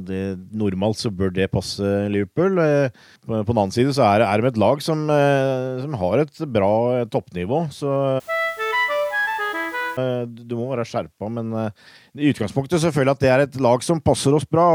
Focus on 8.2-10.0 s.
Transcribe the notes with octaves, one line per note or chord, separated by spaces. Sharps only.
E5
A4
B5
D5
G#5
A5
G#4
E4
B4